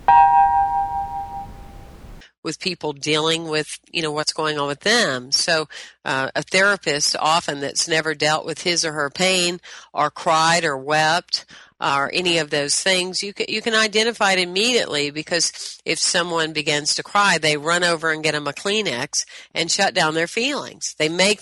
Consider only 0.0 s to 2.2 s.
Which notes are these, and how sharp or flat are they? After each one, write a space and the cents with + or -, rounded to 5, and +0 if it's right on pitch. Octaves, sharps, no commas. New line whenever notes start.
G5 +20 A#5 +25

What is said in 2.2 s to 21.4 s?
with people dealing with you know what's going on with them so uh, a therapist often that's never dealt with his or her pain or cried or wept or any of those things, you can, you can identify it immediately because if someone begins to cry, they run over and get them a Kleenex and shut down their feelings. They make